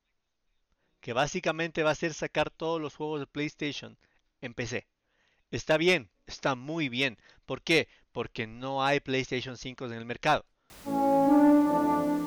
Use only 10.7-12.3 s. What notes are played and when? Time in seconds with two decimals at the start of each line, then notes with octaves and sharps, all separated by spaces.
10.86 A2 E3 A3 C#4
11.27 D4
11.68 F2 E3 A3 D4